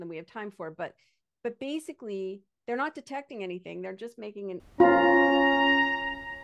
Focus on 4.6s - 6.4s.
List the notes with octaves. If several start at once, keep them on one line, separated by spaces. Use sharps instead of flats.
C#4 F4 A#5